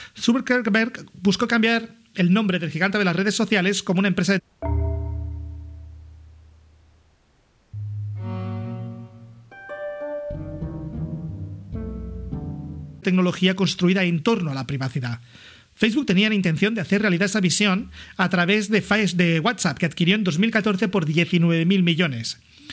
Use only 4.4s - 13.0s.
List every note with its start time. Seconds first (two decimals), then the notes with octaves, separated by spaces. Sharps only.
4.62 D#2 A2
7.73 G#2
8.18 F#3 A#3
8.63 A#2
9.51 G5
9.69 D5
10.00 D4
10.30 F#1 D#3
10.61 C2 D#3 E3
10.93 F2 D#3 E3 A#3
11.29 G2
11.72 B1 F2 A3
12.32 E2 D3 G3 C4